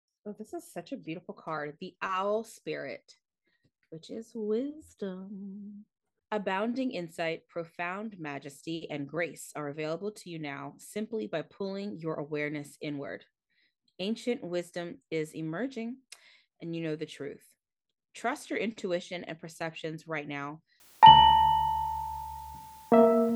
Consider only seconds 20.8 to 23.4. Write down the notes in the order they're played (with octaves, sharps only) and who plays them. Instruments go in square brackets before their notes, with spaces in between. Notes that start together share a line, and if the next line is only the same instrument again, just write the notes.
[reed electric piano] D2 A#5 [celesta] A5 F#7
[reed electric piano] A#3 E5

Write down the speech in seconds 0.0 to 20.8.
So this is such a beautiful card. The owl spirit, which is wisdom. Abounding insight, profound majesty, and grace are available to you now simply by pulling your awareness inward. Ancient wisdom is emerging, and you know the truth. Trust your intuition and perceptions right now.